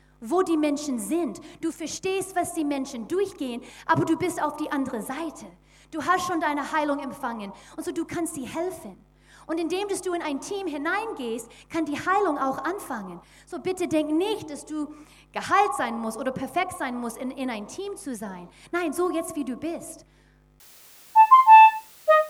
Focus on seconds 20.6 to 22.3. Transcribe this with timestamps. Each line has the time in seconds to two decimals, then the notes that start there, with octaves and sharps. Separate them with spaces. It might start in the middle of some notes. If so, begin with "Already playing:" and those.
21.16 A5
21.31 C6
21.47 A5
22.08 D#5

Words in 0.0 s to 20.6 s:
wo die Menschen sind. Du verstehst, was die Menschen durchgehen, aber du bist auf die andere Seite. Du hast schon deine Heilung empfangen und so du kannst sie helfen. Und indem dass du in ein Team hineingehst, kann die Heilung auch anfangen. So bitte denk nicht, dass du geheilt sein musst oder perfekt sein musst, in, in ein Team zu sein. Nein, so jetzt wie du bist.